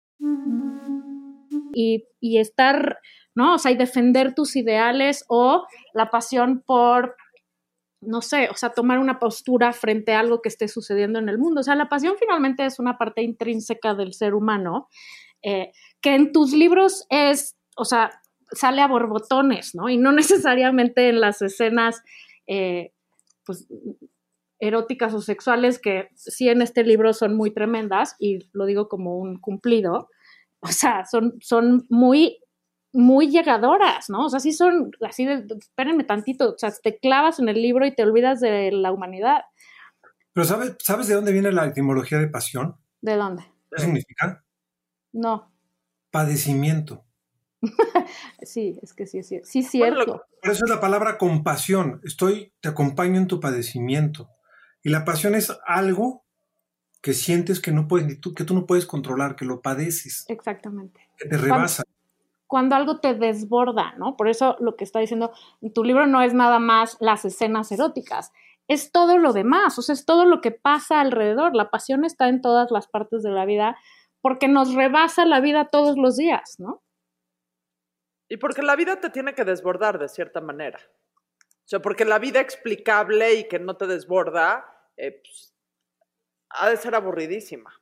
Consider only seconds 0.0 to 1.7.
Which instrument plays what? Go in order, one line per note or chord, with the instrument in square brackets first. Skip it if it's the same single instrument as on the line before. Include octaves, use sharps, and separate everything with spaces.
[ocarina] D4
C#4
A#3
C#4
D4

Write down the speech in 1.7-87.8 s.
y- y estar, ¿no? O sea, y defender tus ideales o la pasión por, no sé, o sea, tomar una postura frente a algo que esté sucediendo en el mundo. O sea, la pasión finalmente es una parte intrínseca del ser humano eh, que en tus libros es, o sea, sale a borbotones, ¿no? Y no necesariamente en las escenas, eh, pues, eróticas o sexuales, que sí en este libro son muy tremendas, y lo digo como un cumplido, o sea, son, son muy, muy llegadoras, ¿no? O sea, sí son así de, espérenme tantito, o sea, te clavas en el libro y te olvidas de la humanidad. Pero ¿sabes, ¿sabes de dónde viene la etimología de pasión? ¿De dónde? ¿Qué significa? No, Padecimiento. sí, es que sí, sí, sí, Bueno, cierto. Por eso es la palabra compasión. Estoy, te acompaño en tu padecimiento. Y la pasión es algo que sientes que no puedes, ni tú, que tú no puedes controlar, que lo padeces, Exactamente. que te rebasa. cuando algo te desborda, ¿no? Por eso lo que está diciendo en tu libro no es nada más las escenas eróticas, es todo lo demás, o sea, es todo lo que pasa alrededor. La pasión está en todas las partes de la vida porque nos rebasa la vida todos los días, ¿no? Y porque la vida te tiene que desbordar de cierta manera. O sea, porque la vida explicable y que no te desborda, eh, pues, ha de ser aburridísima.